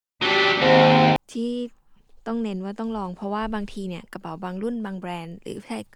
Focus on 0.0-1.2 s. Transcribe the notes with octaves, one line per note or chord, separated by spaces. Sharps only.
F#3 G3 D4
D#2 G#2 C4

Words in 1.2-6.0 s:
ที่ต้องเน้นว่าต้องลองเพราะว่าบางทีเนี่ยกระเป๋าบางรุ่นบางแบรนด์ หรือใช่